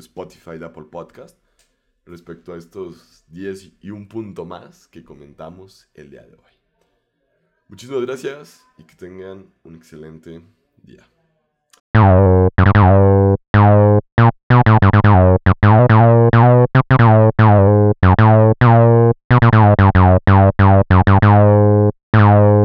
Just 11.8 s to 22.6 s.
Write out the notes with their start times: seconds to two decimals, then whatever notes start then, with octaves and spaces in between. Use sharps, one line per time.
11.95 A2
12.02 G2
12.10 F#2
12.18 G2
12.26 F#2
12.58 F#2
12.66 G2
12.75 G#2
12.82 F#2
12.90 G2
13.54 G#2
14.18 A#2
14.50 B2
14.66 A2
14.82 G2
14.93 G#2
15.04 G#2
15.14 F#2
15.46 F#2
15.63 G#2
15.71 A2
15.79 B2
15.89 A2
16.00 A#2
16.33 A#2
16.43 B2
16.75 C3
16.91 C3
16.99 A#2
17.07 A2
17.39 A2
17.48 G#2
17.58 G2
17.67 G#2
18.03 F#2
18.19 A2
18.61 B2
18.67 A#2
19.31 B2
19.42 A#2
19.53 A2
19.63 G#2
19.79 G2
19.95 F#2
20.27 G2
20.59 G2
20.90 F#2
21.07 G2
21.22 G#2
22.14 A2
22.19 G#2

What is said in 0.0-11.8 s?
Spotify, de Apple Podcast respecto a estos 10 y un punto más que comentamos el día de hoy. Muchísimas gracias y que tengan un excelente día.